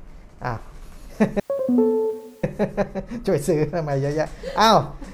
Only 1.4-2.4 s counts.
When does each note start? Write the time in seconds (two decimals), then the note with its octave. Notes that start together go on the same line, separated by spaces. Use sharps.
1.50 C#5
1.59 C5
1.69 B3
1.78 A4